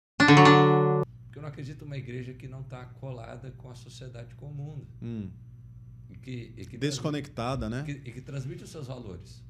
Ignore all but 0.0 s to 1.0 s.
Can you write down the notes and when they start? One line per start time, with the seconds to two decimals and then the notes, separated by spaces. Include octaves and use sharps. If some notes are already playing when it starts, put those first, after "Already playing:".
0.20 D4
0.28 D3
0.37 F#3
0.45 D4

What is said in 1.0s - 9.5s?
Porque eu não acredito numa igreja que não está colada com a sociedade, com o mundo. Hum. E que, e que Desconectada, né? E que, e que, transmite os seus valores.